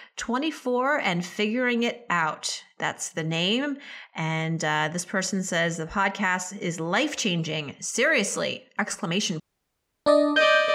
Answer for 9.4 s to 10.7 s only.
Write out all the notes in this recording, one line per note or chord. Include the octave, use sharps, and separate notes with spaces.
D4 D5 D#5
D5 D#5 G6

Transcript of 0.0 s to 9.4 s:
24 and figuring it out. That's the name. And uh, this person says the podcast is life changing. Seriously! Exclamation